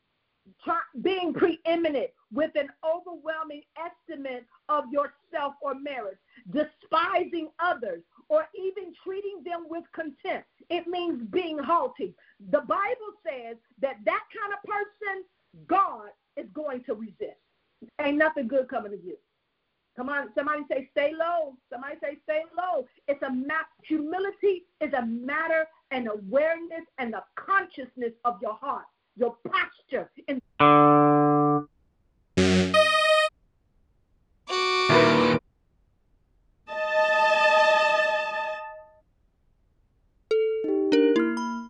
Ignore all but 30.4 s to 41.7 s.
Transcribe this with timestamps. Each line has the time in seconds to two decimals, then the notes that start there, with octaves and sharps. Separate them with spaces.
30.60 D3
32.37 F#2
32.74 D#5
34.50 F#4 D6
34.90 D#2 A#2 E4 A#4 B4
36.72 D#5 A5
40.31 A4
40.64 D#4 G4
40.92 D4 A#4
41.16 A#3 E4 F6
41.37 B5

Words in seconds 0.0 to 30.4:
being preeminent with an overwhelming estimate of yourself or merit, despising others, or even treating them with contempt. It means being haughty. The Bible says that that kind of person, God is going to resist. Ain't nothing good coming to you. Come on, somebody say stay low. Somebody say stay low. It's a map. Humility is a matter and awareness and the consciousness of your heart, your posture in